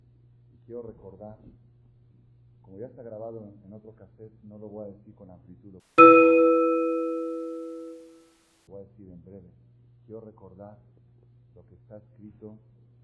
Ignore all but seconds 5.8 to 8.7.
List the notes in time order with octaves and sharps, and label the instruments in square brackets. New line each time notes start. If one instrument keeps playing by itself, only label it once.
[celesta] E4 B4 E6 D#7